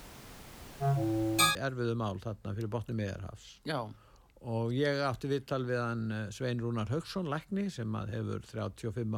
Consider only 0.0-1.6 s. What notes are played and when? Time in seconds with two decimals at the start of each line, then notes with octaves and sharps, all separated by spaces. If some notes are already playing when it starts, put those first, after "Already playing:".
0.81 C#3
0.97 A2
1.39 G#5 D6 D#6